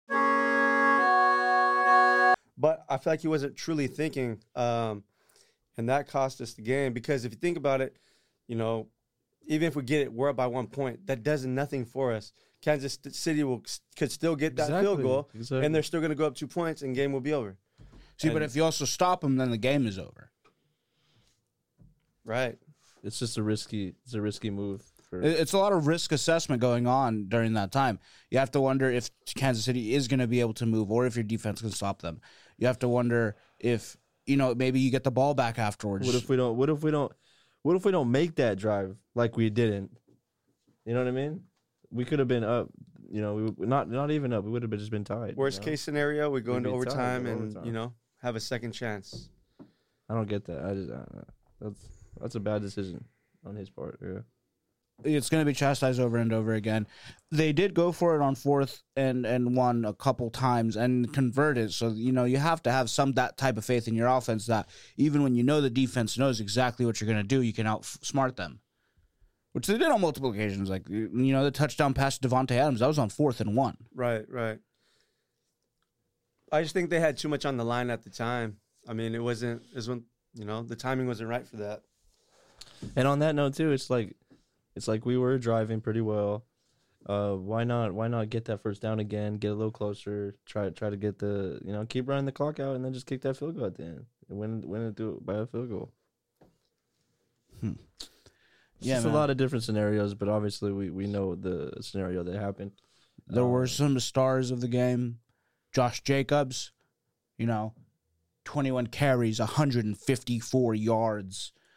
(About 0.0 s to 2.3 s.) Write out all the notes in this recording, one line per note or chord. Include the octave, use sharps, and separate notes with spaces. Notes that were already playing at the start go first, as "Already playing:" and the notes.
A#3 C#4 G#4 C#5
B3 F#4
B3 F#4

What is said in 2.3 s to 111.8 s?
But I feel like he wasn't truly thinking, um, and that cost us the game. Because if you think about it, you know, even if we get it, we're up by one point. That does nothing for us. Kansas City will could still get that field goal, exactly. and they're still going to go up two points, and game will be over. See, but if you also stop them, then the game is over. Right. it's just a risky. It's a risky move for. It's a lot of risk assessment going on during that time. You have to wonder if Kansas City is going to be able to move or if your defense can stop them. You have to wonder if, you know, maybe you get the ball back afterwards. What if we don't? What if we don't? What if we don't make that drive like we didn't? You know what I mean? We could have been up. You know, we we- not not even up. We would have just been tied. Worst you know? case scenario, we go We'd into be tied, overtime and overtime. you know have a second chance. I don't get that. I just I, that's that's a bad decision on his part. Yeah. It's going to be chastised over and over again. They did go for it on fourth and and one a couple times and converted. So you know you have to have some that type of faith in your offense that even when you know the defense knows exactly what you're going to do, you can outsmart them. Which they did on multiple occasions. Like you know the touchdown pass to Davante Adams that was on fourth and one. Right, right. I just think they had too much on the line at the time. I mean, it wasn't. It was when you know the timing wasn't right for that. And on that note too, it's like it's like we were driving pretty well. Uh, why not? Why not get that first down again? Get a little closer. Try try to get the you know keep running the clock out and then just kick that field goal at the end. And win win it through by a field goal. It's Yeah, just man. a lot of different scenarios, but obviously we we know the scenario that happened. There were some stars of the game. Josh Jacobs, you know, 21 carries, 154 yards